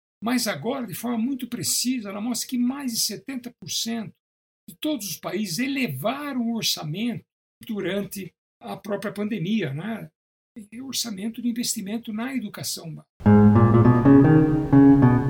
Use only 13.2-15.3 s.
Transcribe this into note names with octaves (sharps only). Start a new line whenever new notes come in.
G#2
A#2
A#2
B2
C#3
D#3
C#3
B2